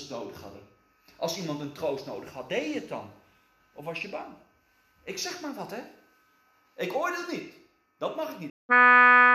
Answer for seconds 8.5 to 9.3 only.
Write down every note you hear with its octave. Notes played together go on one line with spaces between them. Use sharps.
B3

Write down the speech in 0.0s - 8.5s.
het nodig hadden? Als iemand een troost nodig had, deed je het dan? Of was je bang? Ik zeg maar wat, hè? Ik oordeel niet. Dat mag ik niet.